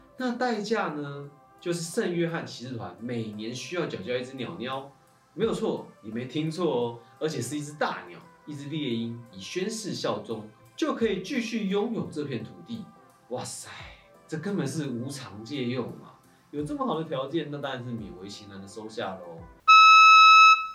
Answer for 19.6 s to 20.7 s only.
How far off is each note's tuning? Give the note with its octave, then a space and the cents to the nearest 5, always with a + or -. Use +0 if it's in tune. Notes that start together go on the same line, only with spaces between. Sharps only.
E6 -30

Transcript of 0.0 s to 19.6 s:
那代价呢，就是圣约翰骑士团每年需要缴交一只鸟鸟，没有错，你没听错哦，而且是一只大鸟，一只猎鹰，以宣誓效忠，就可以继续拥有这片土地。哇塞！这根本是无偿借用嘛！有这么好的条件，那当然是勉为其难的收下喽。